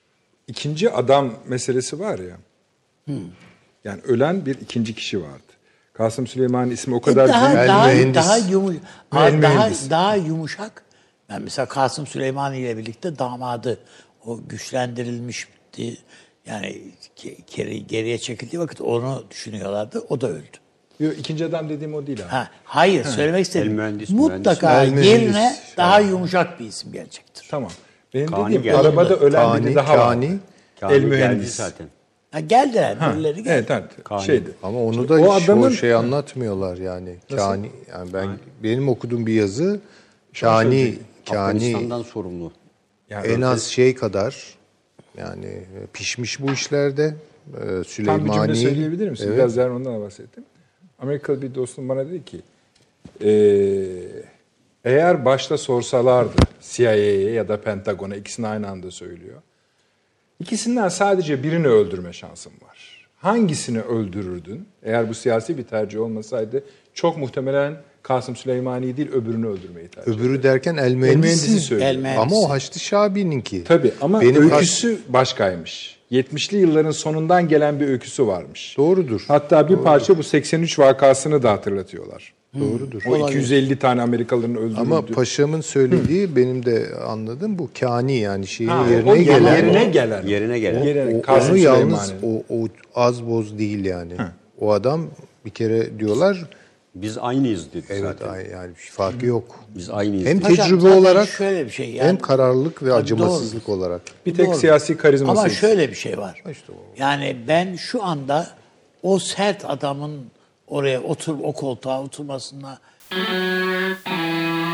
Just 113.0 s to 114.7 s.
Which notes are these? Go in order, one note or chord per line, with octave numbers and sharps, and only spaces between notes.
F#3
A3
F#3
F#3
E3